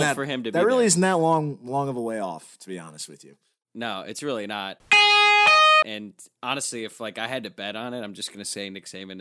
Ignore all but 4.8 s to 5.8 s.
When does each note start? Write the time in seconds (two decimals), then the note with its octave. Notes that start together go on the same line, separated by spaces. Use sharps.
4.93 G#4
5.48 D#5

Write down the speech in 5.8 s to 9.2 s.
And honestly, if like I had to bet on it, I'm just gonna say Nick Saban